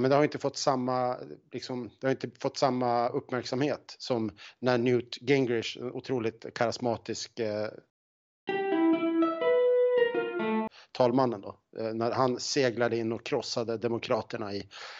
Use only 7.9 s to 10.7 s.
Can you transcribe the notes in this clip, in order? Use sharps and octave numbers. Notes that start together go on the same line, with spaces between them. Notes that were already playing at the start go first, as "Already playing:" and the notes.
G4
E4
E4
E5
B4
A#4
F4
A3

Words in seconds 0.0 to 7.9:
Men det har inte fått samma, liksom, det har inte fått samma uppmärksamhet som när Newt Gingrich, otroligt karismatisk eh,